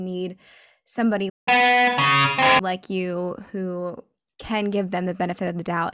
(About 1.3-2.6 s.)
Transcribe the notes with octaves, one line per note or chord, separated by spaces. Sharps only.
B3
C#3
D3 C4